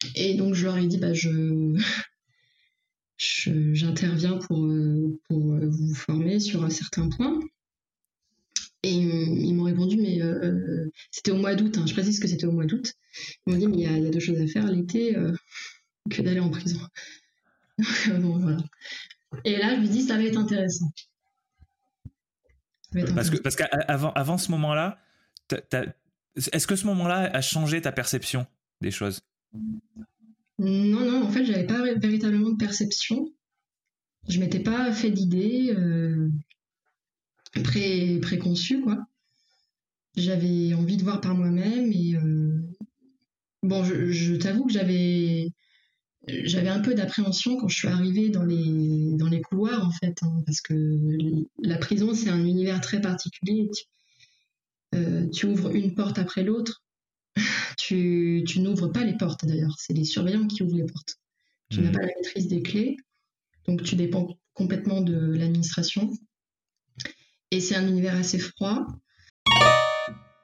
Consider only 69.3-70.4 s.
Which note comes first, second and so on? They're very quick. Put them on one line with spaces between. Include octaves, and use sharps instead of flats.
C#6 A#5 F#5 D5 D#5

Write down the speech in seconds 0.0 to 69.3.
Et donc je leur ai dit, bah je, j'interviens pour, euh, pour vous former sur un certain point. Et ils m'ont répondu, mais euh, euh, c'était au mois d'août, hein, je précise que c'était au mois d'août. Ils m'ont dit, mais il y, a deux choses à faire l'été euh, que d'aller en prison. Et là, je me dis, ça va être intéressant. Parce qu'avant avant ce moment-là, est-ce que ce moment-là a changé ta perception des choses? Non, non, en fait, j'avais pas véritablement de perception. Je m'étais pas fait d'idée pré préconçu quoi. J'avais envie de voir par moi-même et euh, bon, je, t'avoue que j'avais un peu d'appréhension quand je suis arrivée dans les couloirs en fait, hein, parce que la prison c'est un univers très particulier. Tu, euh, tu ouvres une porte après l'autre. Tu, tu n'ouvres pas les portes d'ailleurs, c'est les surveillants qui ouvrent les portes. Tu n'as mmh. pas la maîtrise des clés, donc tu dépends complètement de l'administration. Et c'est un univers assez froid.